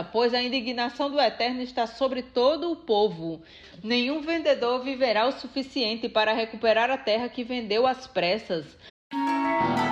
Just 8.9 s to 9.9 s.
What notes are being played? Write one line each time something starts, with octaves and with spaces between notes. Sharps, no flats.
C#4 A#5
E4 C#6
E5 B6 C#7
D#2 A#2 G#3 B3 D5
A4 B4 E5 B5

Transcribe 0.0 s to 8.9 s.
pois a indignação do Eterno está sobre todo o povo. Nenhum vendedor viverá o suficiente para recuperar a terra que vendeu às pressas,